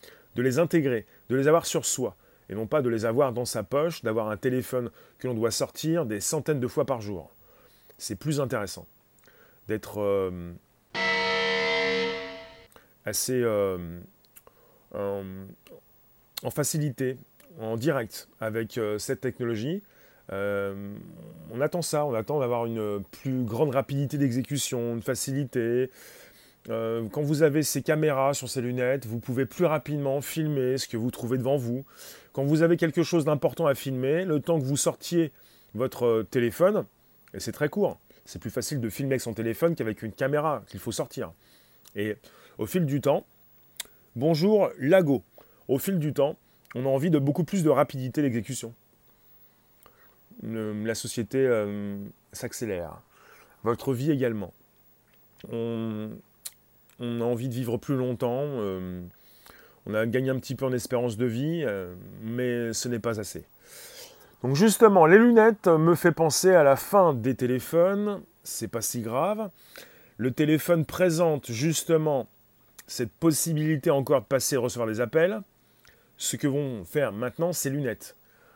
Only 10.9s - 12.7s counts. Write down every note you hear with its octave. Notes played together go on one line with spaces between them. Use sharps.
A#4 E5